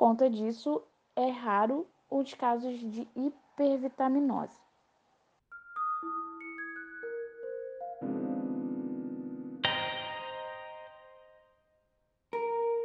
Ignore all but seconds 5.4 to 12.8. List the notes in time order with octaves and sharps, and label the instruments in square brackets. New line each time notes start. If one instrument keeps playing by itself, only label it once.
[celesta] F6
D#6
E4
C#7
G#6
F#6
A#4
C5
F5
[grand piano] C3 D#3 F3 G#3 B3 D4
[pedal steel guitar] C5 D#5 G5 A#5
[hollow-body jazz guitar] A#4